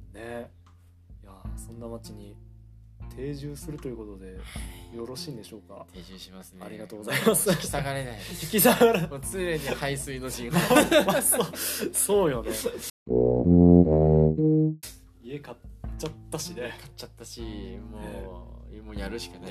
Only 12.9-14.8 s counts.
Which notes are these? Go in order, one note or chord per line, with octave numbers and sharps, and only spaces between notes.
B1
F2
D#2
D#3